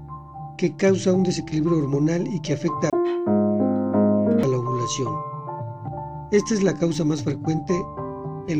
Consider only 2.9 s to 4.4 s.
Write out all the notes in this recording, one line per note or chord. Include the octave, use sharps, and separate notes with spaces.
F4
G#2
C4
G#2
A#3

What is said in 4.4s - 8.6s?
a la ovulación. Esta es la causa más frecuente en